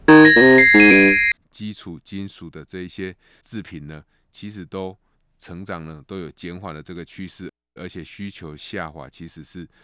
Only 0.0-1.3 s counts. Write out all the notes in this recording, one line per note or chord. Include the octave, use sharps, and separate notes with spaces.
D#3 G#6
A#6
A#2
C3
C7
G#2
D#7
G2 D7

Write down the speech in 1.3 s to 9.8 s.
基础金属的这一些制品呢，其实都成长呢都有减缓的这个趋势，而且需求下滑其实是